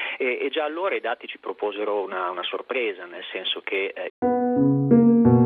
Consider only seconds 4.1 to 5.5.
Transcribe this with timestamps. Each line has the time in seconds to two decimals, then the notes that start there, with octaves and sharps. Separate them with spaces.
4.22 B3
4.56 C#3
4.91 A#3
5.25 B2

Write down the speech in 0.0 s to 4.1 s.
e, e già allora i dati ci proposero una, una sorpresa, nel senso che eh,